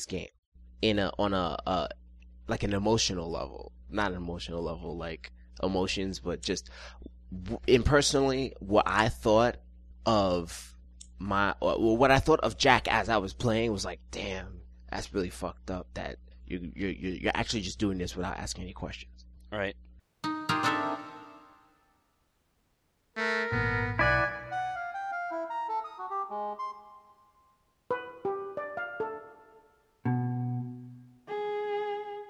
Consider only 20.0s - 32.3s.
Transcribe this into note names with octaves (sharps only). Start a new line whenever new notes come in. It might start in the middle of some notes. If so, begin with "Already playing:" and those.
D#4
D#4 F4 G4 G#4 A#4
C4 D4 D#4 A4 A#4 E5
A3 A#4
G#1 A#2 B3
B1 E4 D5 F#5 G#5
F#5
F5
G5
F5
E4
A#5
A4
D#6
F#4
G4
G#3
C6
B4
G4
D5
F5
A4
B2
G#4